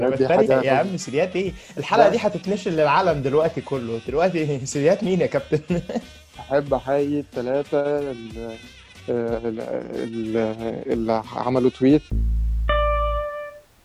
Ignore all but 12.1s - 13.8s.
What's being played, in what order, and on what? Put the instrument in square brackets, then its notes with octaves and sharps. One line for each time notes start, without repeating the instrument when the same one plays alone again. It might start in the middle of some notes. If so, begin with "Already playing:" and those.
[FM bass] A1
[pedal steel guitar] D5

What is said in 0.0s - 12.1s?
أنا السيديهات دي بتريق يا عم سيديات إيه؟ الحلقة. دي هتتنشر للعالم دلوقتي كله. دلوقتي سيديات مين يا كابتن؟ أحب أحيي الثلاثه اللي, اللي عملوا tweet.